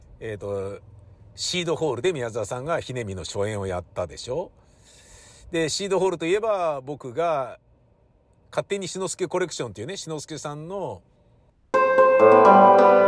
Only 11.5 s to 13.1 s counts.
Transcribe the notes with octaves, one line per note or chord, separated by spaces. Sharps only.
C5
C5
A2
B3
G3
B3